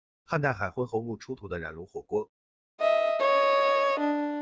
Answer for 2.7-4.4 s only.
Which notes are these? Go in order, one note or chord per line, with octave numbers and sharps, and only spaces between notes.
D#5 E5
C#5 D#5
D4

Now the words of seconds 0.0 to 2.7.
汉代海昏侯墓出土的染炉火锅。